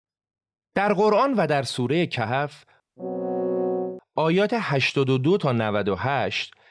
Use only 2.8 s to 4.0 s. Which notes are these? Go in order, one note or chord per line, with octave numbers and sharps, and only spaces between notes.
B2 F#3 C4 F#4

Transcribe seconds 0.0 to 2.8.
در قرآن و در سوره کهف